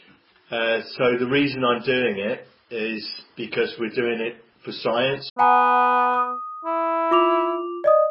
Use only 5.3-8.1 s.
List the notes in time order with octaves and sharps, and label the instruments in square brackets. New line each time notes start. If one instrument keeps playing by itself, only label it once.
[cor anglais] B3 [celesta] F#5 G#5 A#5
[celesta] D#6
[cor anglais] E4
[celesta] F4 D6 F7
D5 D#5 D#6